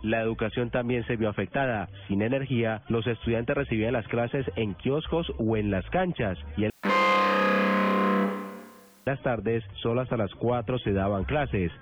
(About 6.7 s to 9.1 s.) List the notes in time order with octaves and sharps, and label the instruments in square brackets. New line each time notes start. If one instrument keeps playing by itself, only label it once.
[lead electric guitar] G2 C5